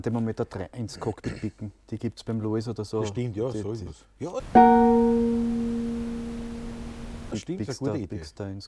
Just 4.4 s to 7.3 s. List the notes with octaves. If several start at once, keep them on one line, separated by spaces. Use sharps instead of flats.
A#3 A#4 F#5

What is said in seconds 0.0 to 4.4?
Thermometer ins Cockpit picken. Die gibt es beim Louis oder so. Das stimmt, ja, die, so ist es. Ja,